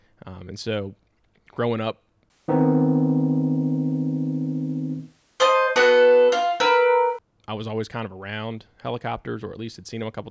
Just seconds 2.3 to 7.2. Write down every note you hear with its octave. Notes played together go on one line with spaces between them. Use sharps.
D#3 B3 C4 D#4
C5 D#5 A5
B3 F#4 A4 B4
F4
A#4 B4 E6